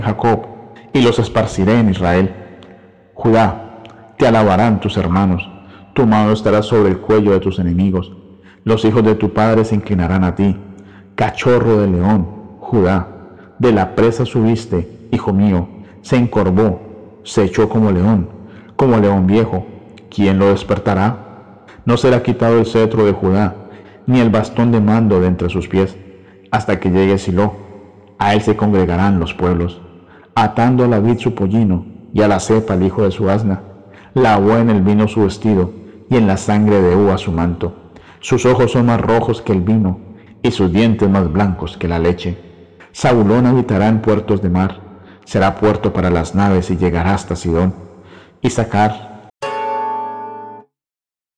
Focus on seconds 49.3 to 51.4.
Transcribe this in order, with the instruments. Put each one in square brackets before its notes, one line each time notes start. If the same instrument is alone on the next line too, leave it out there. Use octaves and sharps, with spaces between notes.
[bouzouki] A2 G#3 B3 D4 A4 C#5